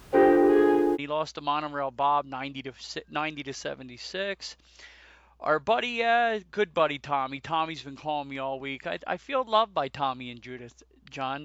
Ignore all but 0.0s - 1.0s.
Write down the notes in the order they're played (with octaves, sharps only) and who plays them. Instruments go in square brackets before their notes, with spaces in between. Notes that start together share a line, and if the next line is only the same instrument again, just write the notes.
[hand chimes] D4 F4 A4 C5 [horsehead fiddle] G4
[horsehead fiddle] G#4